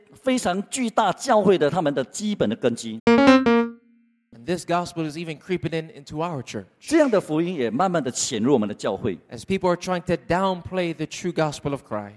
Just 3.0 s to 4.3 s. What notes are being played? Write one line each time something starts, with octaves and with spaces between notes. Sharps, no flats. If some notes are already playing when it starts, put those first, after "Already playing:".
A#3
C#4
C4
A#3